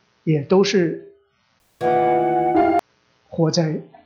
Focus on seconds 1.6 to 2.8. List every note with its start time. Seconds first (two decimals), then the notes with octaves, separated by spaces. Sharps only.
1.81 D#2 E3 F4 D#5 F#5 G#5
2.54 E4 G4 F5